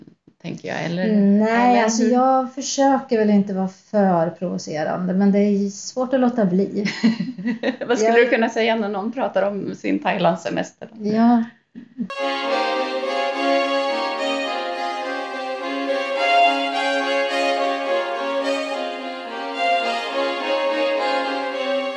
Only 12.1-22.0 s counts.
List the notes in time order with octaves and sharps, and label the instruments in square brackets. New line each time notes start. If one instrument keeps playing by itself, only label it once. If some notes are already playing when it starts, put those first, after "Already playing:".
Already playing: [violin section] C#5
C#4 F4 G#4
A#3 D#4 G4 C5
C4 G4
C4 F4 G#4 C#5
C#4 F4 G#4 C#5
C#4 G#4
A#3 D#4 G4
A#3 C#4 G4 D#5
C4 F4 G#4
C4 F4 G#4 D#5
C#4 G4 C5
C4 G4
C#4 F4 G#4
C4 G4 C#5
C4 D#4 G#4 F5
C#4 G#4
C#4 G#4 G5
C#4 F4 G#4 C#5
C#4 F4 G#4 D#5
C#4 G4 C#5
A#3 F4 G#4 C#5
A#3 C#4 G4 C#5
C#4 G4 D#5
C4 F4 G#4
C4 F4 G#4
A#3 C#4 G4
C4 G4 F5
A#3 F4 G#4 D#5
C#4 F4 G#4 C#5
C4 D#4 G#4
A#3 D#4 G#4
C#4 F4 G#4 C5
C#4 G4
C4 G4 C#5